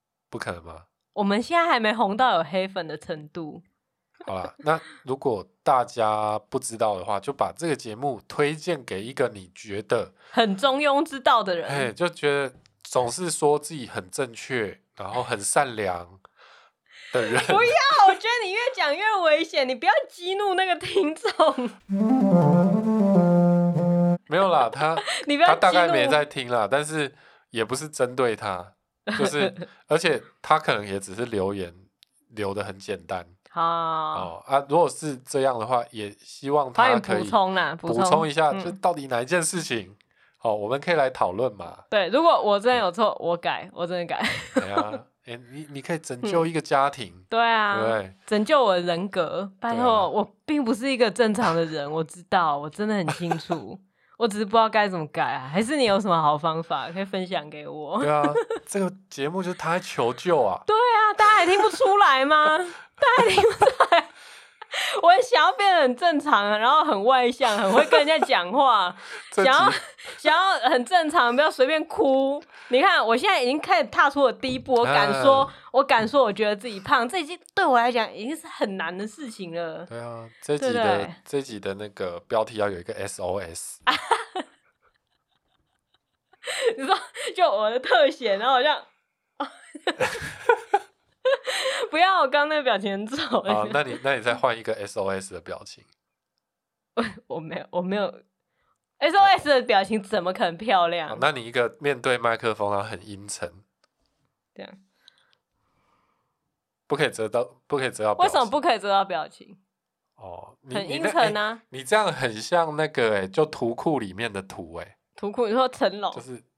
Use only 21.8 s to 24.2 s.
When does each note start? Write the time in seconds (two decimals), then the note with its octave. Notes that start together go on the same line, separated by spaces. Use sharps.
21.89 G3
22.00 A3
22.10 C4
22.21 G3
22.31 F3
22.42 D3
22.53 F3
22.63 G3
22.73 A3
22.84 A3
23.00 G3
23.15 F3
23.74 D3
23.79 F3